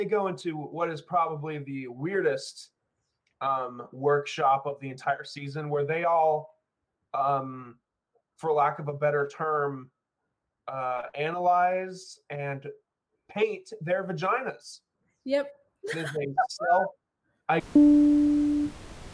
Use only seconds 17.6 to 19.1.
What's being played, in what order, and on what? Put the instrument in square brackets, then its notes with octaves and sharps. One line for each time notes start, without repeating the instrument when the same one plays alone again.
[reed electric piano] D4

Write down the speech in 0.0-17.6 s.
go into what is probably the weirdest um, workshop of the entire season, where they all, um, for lack of a better term, uh, analyze and paint their vaginas. Yep. It is a self. I